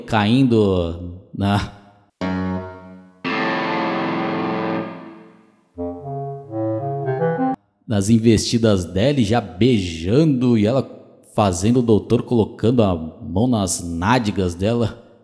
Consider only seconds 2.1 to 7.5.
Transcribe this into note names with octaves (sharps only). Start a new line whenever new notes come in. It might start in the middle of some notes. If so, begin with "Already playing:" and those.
F#2
F2 A2
F2
C#3
A2
C#3
C3
E3
C4